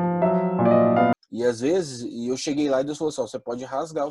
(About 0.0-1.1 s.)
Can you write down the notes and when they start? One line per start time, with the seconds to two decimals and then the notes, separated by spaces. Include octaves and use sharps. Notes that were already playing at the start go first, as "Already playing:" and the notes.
Already playing: F3
0.22 F#3 E5
0.59 A#2
0.65 D5
0.71 D#5
0.96 B3 F5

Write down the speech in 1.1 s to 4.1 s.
E às vezes, e eu cheguei lá e Deus falou assim, você pode rasgar o